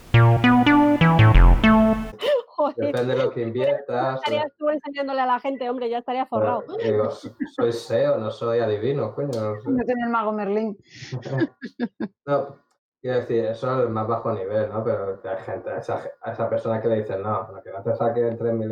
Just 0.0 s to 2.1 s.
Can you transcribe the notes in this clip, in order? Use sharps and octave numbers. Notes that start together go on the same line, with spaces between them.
A#2
B3
D4
E3
A2
F1
A3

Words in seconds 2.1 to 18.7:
depende de lo que inviertas. Estarías tú enseñándole a la gente, hombre, ya estaría forrado. soy SEO, no soy adivino, coño. No, no tiene el mago Merlín. no, Quiero decir, eso es el más bajo nivel, ¿no? Pero hay gente, esa, esa persona que le dice, no, que no te saquen 3.000